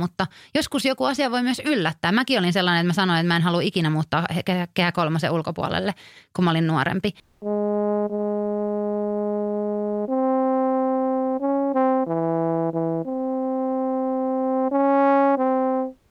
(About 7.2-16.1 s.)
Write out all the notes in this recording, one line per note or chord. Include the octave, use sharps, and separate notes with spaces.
G#3
G#3
C4
C#4
C4
E3
E3
C4
C#4
C4